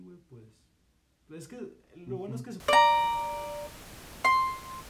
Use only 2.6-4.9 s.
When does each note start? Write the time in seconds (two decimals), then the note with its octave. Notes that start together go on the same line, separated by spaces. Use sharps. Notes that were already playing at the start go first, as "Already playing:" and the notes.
2.68 D5 A#5
4.24 C6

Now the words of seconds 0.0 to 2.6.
güey, pues. Es que lo bueno es que se